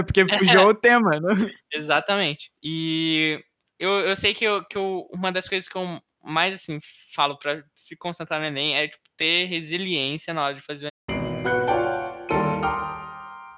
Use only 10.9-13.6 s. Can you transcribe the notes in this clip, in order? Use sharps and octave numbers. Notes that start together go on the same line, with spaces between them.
G#1 B2 E3 C7 D7 F#7
B2 F#4 B4 F#6 G6 C#7
F4 C#5 D5 F#5 G5 A5
D#2 G3 A4 A#4 C6 D#7
G5 A#5 C6 D6 D#6 F6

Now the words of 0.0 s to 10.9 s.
Porque fugiu ao tema, né? exatamente. E eu, eu sei que, eu, que eu- uma das coisas que eu mais, assim, falo pra se concentrar no Enem é, tipo, ter resiliência na hora de fazer o